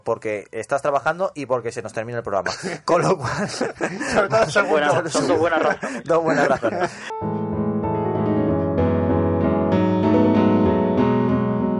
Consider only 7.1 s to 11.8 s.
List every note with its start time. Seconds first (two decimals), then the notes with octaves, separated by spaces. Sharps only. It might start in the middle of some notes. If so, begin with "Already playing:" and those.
Already playing: A4
7.21 A2 E3 G#3
7.53 A2 E3 G#3
7.83 A2 E3 G#3 A4
7.95 G#4
8.05 F#4
8.15 A2 E3 G#3 E4
8.26 D#4
8.36 C#4
8.46 F#2 E3 G#3
8.78 F#2 E3 G#3 B3
9.09 F#2 E3 G#3
9.41 F#2 E3 G#3
9.72 G#2 F#3
10.03 G#2 F#3 A3
10.14 B3
10.24 B3
10.34 G#2 F#3 G#3
10.66 G#2 F#3 A3
10.97 B2 F#3 G#3
11.28 B2 F#3 G#3
11.60 B2 F#3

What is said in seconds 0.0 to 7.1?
Porque estás trabajando y porque se nos termina el programa. Con lo cual... Son buenas- son dos buenas razones. Dos buenas razones.